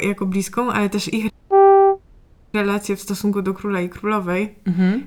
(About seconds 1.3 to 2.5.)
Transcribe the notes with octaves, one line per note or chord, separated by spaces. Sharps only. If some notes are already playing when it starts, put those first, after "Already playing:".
G4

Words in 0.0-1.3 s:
jako bliską, ale też ich